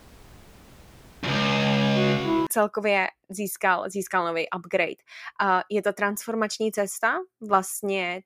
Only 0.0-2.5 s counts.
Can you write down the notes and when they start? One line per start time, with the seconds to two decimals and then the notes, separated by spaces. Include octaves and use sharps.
1.24 C#2 F#2
1.95 F#4
2.24 E4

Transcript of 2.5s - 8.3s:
celkově získal, získal nový upgrade. Je to transformační cesta vlastně